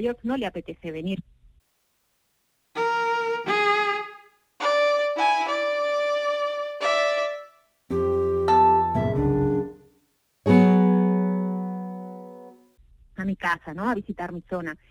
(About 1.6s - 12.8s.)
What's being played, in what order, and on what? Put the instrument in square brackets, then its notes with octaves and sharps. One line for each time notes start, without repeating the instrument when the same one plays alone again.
[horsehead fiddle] A#4
G#4
[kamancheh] D5
E4 G#5
D5
D5 E5
[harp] F2 [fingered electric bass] C4 [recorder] G4
[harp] B3 F4 A6 [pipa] A4
[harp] F#1 C#2 A6 [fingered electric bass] G2 A#2 B3 [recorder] E5
[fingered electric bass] G1 C2 C#3 [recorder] D4 [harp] F#5 D#6
[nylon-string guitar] F#3 B3 F#4 G#4 C#5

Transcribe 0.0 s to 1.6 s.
York no le apetece venir